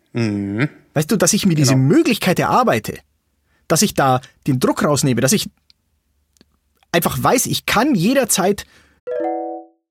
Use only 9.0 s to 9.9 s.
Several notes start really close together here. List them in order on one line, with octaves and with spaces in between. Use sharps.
B4 D#5 D5 E4 F#5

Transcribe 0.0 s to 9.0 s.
Mhm. Weißt du, dass ich mir diese genau. Möglichkeit erarbeite, dass ich da den Druck rausnehme, dass ich einfach weiß, ich kann jederzeit